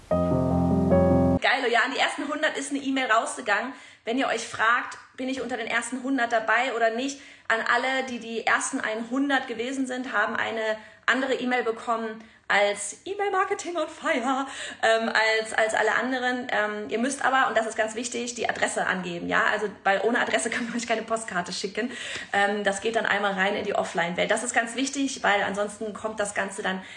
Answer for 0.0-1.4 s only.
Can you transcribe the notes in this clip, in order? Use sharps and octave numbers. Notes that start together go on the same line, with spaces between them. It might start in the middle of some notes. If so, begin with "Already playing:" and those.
F2 D#5
C3
F2
G3
F2 C#5
C3